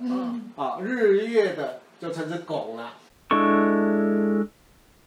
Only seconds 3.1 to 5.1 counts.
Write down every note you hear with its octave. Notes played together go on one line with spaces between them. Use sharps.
G#3 D4 E4 A4 C#6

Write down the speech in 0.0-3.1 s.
嗯，啊，日月的就称之拱了，